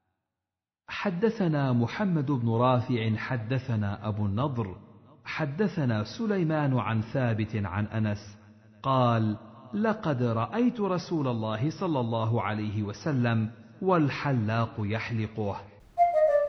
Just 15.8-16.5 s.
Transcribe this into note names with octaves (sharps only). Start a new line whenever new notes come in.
F5
D#5
D5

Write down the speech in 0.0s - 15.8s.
حدثنا محمد بن رافع حدثنا أبو النضر حدثنا سليمان عن ثابت عن أنس قال لقد رأيت رسول الله صلى الله عليه وسلم والحلاق يحلقه